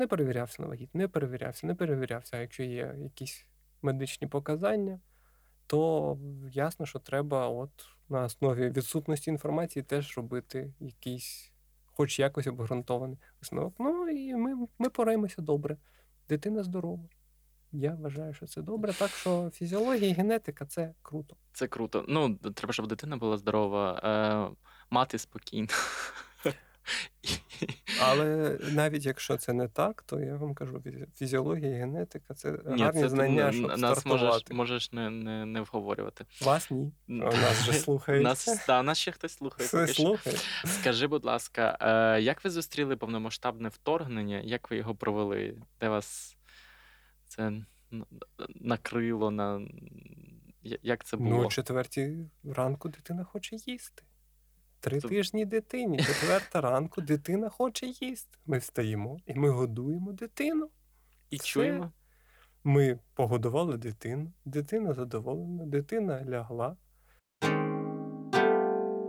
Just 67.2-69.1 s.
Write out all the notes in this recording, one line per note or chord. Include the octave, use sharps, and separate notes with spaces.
D#3 G#3 C4 C#4 D5
G3 A3 B3 F4 G4